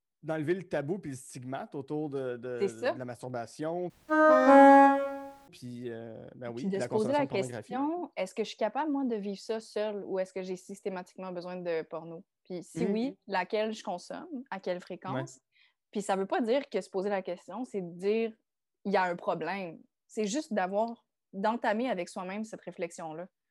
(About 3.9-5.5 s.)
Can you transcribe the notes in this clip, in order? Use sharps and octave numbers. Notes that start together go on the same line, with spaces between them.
D#4
C4
C#4